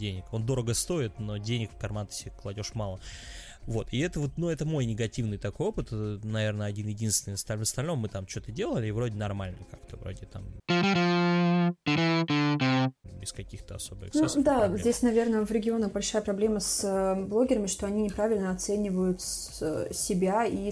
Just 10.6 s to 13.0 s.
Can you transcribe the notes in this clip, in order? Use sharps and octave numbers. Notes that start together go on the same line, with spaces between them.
F3
G3
F3
D3
E3
D3
C3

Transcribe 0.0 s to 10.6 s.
денег, он дорого стоит, но денег в карман ты себе кладешь мало, вот, и это вот, ну, это мой негативный такой опыт, наверное, один единственный. В остальном мы там что-то делали, и вроде нормально как-то, вроде там